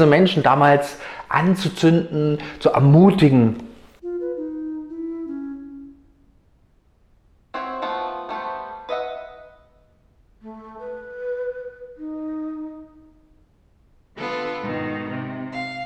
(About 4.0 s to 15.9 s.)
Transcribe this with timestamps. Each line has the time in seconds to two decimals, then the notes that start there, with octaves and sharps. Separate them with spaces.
4.03 F4
4.20 B4
4.37 D#4
4.89 E4
5.27 C#4
7.54 C4 F#4 C5 C#5 E5
7.82 F3 A3 B3
8.29 G3 A3 B3 C5
8.89 B4 D#5 E5 F#5
10.42 A3
10.79 B4
11.97 D#4
14.16 D3 B3 F4 A4
14.62 G#2 B2 D#3
15.08 C3
15.52 F5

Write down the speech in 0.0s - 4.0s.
Menschen damals anzuzünden, zu ermutigen,